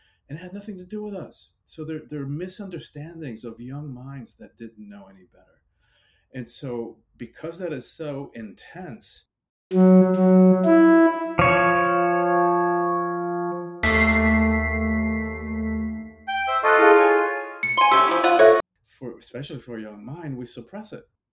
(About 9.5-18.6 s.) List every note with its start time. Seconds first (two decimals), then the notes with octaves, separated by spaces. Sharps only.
9.73 F#3
10.16 F#3
10.65 E4
11.39 F3 C#5
13.83 D#2 A3 B6 C7
16.28 G5 G6
16.48 C5 E5
16.64 F4 A4 D#5 C#6 F#6
16.78 E4 G#4 F5
16.99 C#5 G#5
17.63 C#7
17.77 G#5 C6
17.91 A3 C#4 G4 E6
18.08 F3 E4
18.24 F4 F#5
18.39 A4 C#5 E5 F#6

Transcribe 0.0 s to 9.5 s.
And it had nothing to do with us. So there are misunderstandings of young minds that didn't know any better. And so because that is so intense,